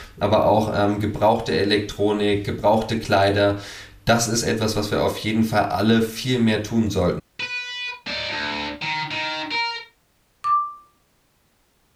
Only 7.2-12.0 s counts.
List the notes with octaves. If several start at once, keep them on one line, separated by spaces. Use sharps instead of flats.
B4
D#4 D5
D2
D#3
D#3
A#4
D6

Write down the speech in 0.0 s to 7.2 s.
Aber auch ähm, gebrauchte Elektronik, gebrauchte Kleider, das ist etwas, was wir auf jeden Fall alle viel mehr tun sollten.